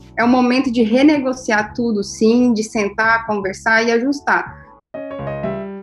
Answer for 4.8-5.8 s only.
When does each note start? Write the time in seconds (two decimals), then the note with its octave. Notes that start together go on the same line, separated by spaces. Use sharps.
4.94 C#4 D#5
5.11 C#5
5.19 C#2
5.27 D#5
5.43 G3 E5